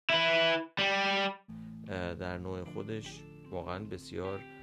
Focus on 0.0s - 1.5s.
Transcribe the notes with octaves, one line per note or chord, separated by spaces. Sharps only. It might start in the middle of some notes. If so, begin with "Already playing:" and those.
E4 B4
G3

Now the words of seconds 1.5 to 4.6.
در نوع خودش واقعا بسیار